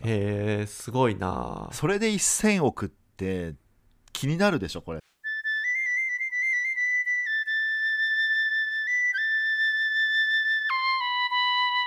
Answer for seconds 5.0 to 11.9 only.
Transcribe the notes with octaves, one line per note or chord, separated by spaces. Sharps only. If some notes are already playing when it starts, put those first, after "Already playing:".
A6
A6
B6
C7
B6
C7
B6
C7
B6
C7
B6
C7
B6
B6
A6
A6
B6
G6
A6
C6
B5
B5